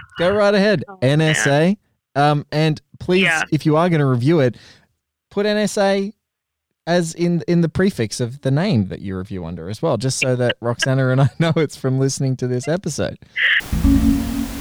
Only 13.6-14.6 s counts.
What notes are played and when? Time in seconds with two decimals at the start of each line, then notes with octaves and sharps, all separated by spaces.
13.73 E3
13.84 C#4
13.96 A#3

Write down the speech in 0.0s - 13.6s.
Go right ahead. Oh, NSA. Um, and please, Yeah. if you are going to review it, put NSA as in in the prefix of the name that you review under as well, just so that Roxana and I know it's from listening to this episode.